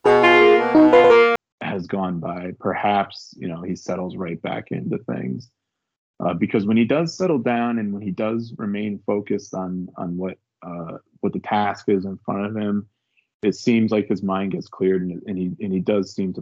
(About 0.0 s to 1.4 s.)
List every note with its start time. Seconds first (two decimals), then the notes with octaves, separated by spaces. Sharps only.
0.05 B2 G#4
0.24 F4
0.40 A#3
0.58 B2
0.75 B2 D#4
0.93 F4 B4
1.04 B4
1.10 A#3 A#4